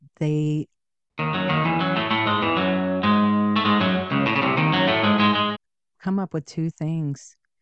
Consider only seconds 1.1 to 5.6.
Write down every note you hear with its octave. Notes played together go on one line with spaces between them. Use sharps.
D#2 D#3
F#2 F#3
D#2 D#3
E2 E3
F#2 F#3
A2 A3
A2 A3
G#2 G#3
E2 E3
F#2 F#3
G#2 G#3
A3
G#2 G#3
F#2 F#3
C#2 C#3
A2
C#3
C2 C3
D#2 D#3
F#2 F#3
A2 A3
G#2 G#3
G#2 G#3
G#3